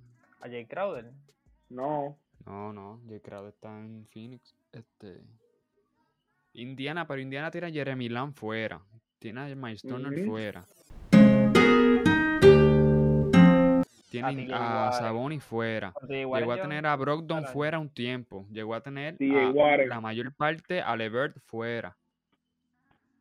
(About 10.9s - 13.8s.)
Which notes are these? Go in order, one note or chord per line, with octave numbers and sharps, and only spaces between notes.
C3 G#3
B3 F#4 G#4 A#4
D#4
D2 G4
F3 C4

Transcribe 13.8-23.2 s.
Tiene A a. Sabonis fuera. Llegó a yo- tener a Brogdon fuera un tiempo. Llegó a tener a la mayor parte a Levert fuera.